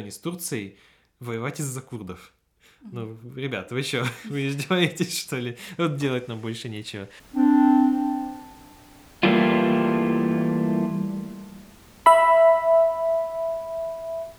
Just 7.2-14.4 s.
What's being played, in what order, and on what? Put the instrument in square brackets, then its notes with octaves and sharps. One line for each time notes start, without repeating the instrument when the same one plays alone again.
[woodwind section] C4 D4
[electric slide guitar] E3 G3 A3 A#3 E4 F4
[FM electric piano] E5 B5